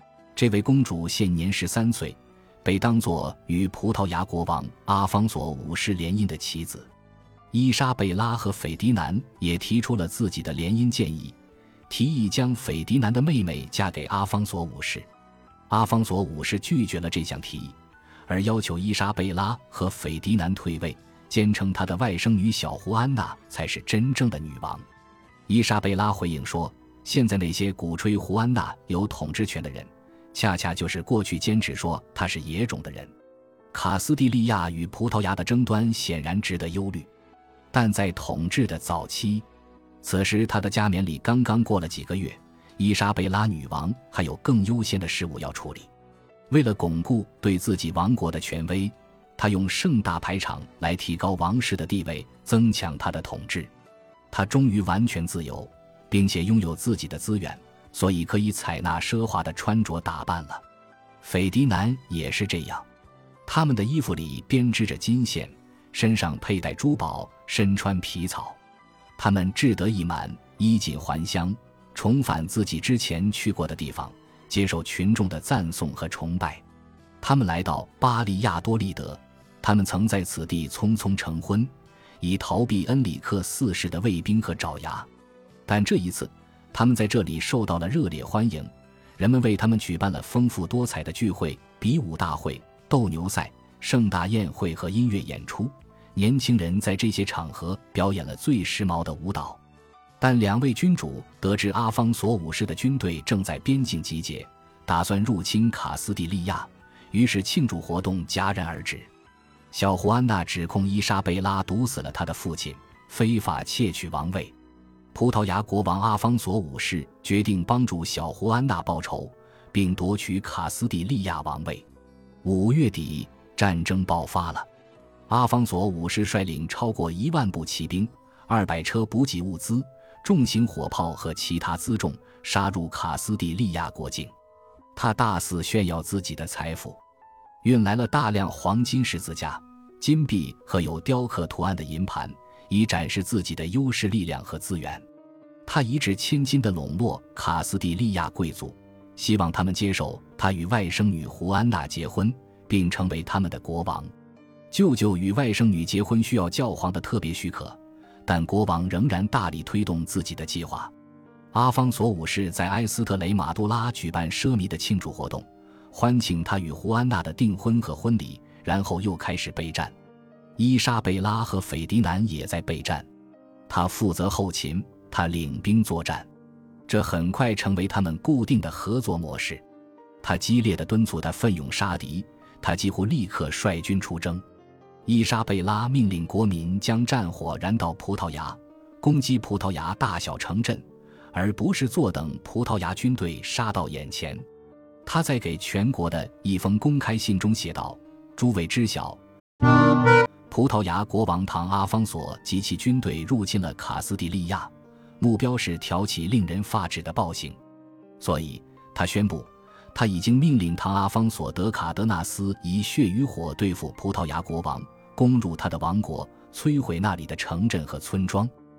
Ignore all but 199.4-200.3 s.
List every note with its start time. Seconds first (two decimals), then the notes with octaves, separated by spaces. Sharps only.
199.62 B2 D#3 D4
200.05 A#4 B4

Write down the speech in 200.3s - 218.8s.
葡萄牙国王唐阿方索及其军队入侵了卡斯蒂利亚，目标是挑起令人发指的暴行，所以他宣布，他已经命令唐阿方索德卡德纳斯以血与火对付葡萄牙国王，攻入他的王国，摧毁那里的城镇和村庄。